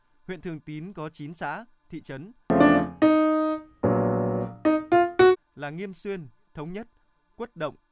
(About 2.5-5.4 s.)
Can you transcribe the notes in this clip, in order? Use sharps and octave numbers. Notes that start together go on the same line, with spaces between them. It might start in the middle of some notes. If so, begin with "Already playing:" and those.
Already playing: E2 C#3 F3 A3 C4
D4
D#4
A#1 A#2 F#3 B3
D#4
F4
F#4